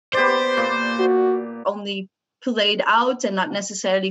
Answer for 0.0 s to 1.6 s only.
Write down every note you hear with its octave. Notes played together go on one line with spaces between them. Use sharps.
B3 G4 C5 D5
A#2 D5
F#4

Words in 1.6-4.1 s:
only played out and not necessarily